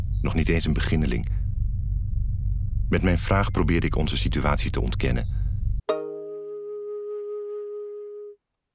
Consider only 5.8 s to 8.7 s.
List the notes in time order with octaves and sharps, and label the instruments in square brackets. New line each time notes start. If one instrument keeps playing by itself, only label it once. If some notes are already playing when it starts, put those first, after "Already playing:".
[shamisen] D#3 A#4 D#5 [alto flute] G#4